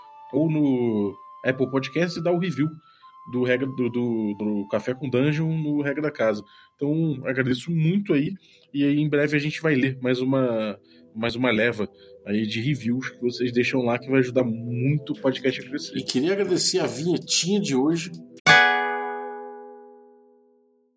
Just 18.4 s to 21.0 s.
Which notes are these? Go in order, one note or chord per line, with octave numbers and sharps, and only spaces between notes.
B3 G#4 D5 F#5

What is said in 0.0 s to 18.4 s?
ou no Apple Podcast e dar o review do regra do, do, do, Café com Dungeon no Regra da Casa. Então agradeço muito aí e aí em breve a gente vai ler mais uma mais uma leva aí de reviews que vocês deixam lá que vai ajudar muito o podcast a crescer. E queria agradecer a vinhetinha de hoje